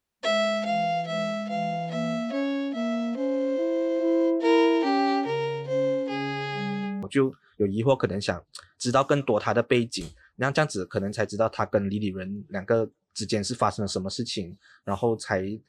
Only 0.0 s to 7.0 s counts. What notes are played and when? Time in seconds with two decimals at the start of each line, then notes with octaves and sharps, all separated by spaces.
0.23 G#3 E5
0.65 E3 F5
1.07 G#3 E5
1.48 E3 F5
1.90 A#3 E5
2.32 C#4 C#5
2.74 A#3 E5
3.16 C#4 C5
3.57 E4
4.00 E4
4.41 E4 A#4
4.84 C#4 G4
5.26 C#3 A#4
5.67 C#4 C5
6.09 C#3 G#4
6.51 G3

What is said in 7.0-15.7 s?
我就有疑惑，可能想知道更多他的背景，然后这样子可能才知道他跟李李仁两个之间是发生了什么事情，然后才。